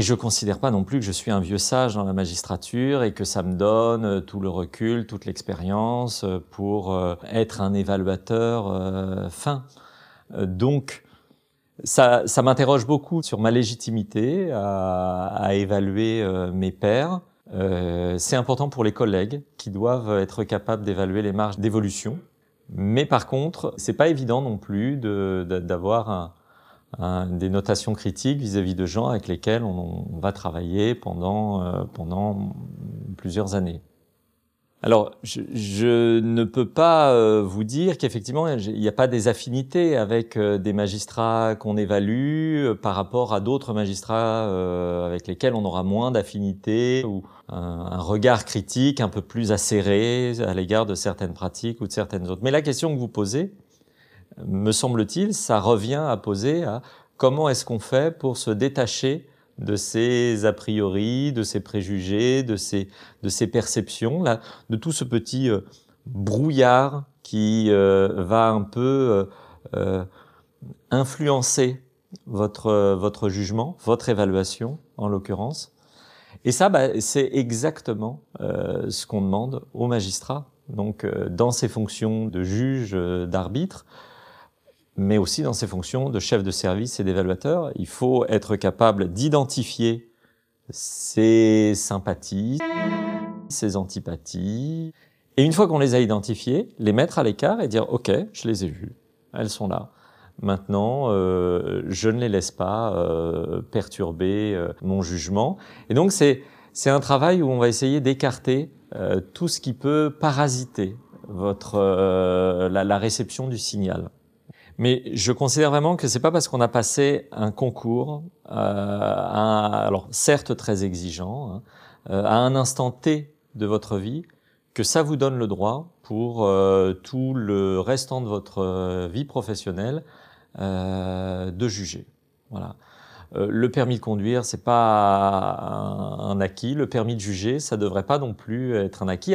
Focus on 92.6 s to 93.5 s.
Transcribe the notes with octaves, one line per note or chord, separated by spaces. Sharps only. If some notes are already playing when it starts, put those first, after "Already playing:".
Already playing: E4
G#2 F3 A3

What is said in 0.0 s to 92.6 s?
je considère pas non plus que je suis un vieux sage dans la magistrature et que ça me donne tout le recul, toute l'expérience pour être un évaluateur fin. Donc, ça, ça m'interroge beaucoup sur ma légitimité à, à évaluer euh, mes pairs. Euh, c'est important pour les collègues qui doivent être capables d'évaluer les marges d'évolution. Mais par contre, c'est pas évident non plus d'avoir des notations critiques vis-à-vis -vis de gens avec lesquels on, on va travailler pendant, euh, pendant plusieurs années. Alors, je, je, ne peux pas euh, vous dire qu'effectivement, il n'y a pas des affinités avec euh, des magistrats qu'on évalue euh, par rapport à d'autres magistrats avec lesquels on aura moins d'affinités ou un, un, regard critique un peu plus acéré à l'égard de certaines pratiques ou de certaines autres. Mais la question que vous posez, me semble-t-il, ça revient à poser à comment est-ce qu'on fait pour se détacher de ces a priori, de ces préjugés, de ces, de ces perceptions, là, de tout ce petit euh, brouillard qui euh, va un peu euh, influencer votre, votre jugement, votre évaluation en l'occurrence. Et ça, bah, c'est exactement ce qu'on demande aux magistrats. Donc, dans ces fonctions de juge, d'arbitre, mais aussi dans ses fonctions de chef de service et d'évaluateur. Il faut être capable d'identifier ses sympathies,